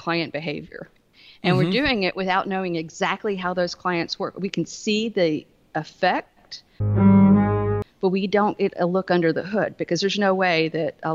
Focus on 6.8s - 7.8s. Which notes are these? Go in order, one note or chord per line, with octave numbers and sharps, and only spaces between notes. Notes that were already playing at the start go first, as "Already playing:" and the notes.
Already playing: G#1 G#2
G3
G#3